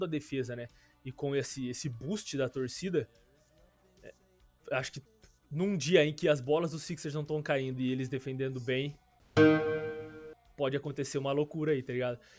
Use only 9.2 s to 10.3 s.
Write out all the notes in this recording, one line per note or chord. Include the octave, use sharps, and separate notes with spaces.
D#3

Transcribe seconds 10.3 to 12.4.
pode acontecer uma loucura aí, tá ligado?